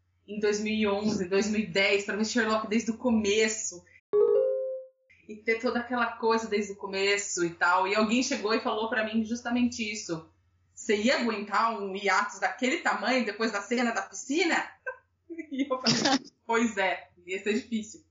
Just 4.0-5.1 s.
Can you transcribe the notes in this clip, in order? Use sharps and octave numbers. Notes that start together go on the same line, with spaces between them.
G#4
A#4
G#4
C5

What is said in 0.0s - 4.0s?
em 2011, 2010 pra ver Sherlock desde o começo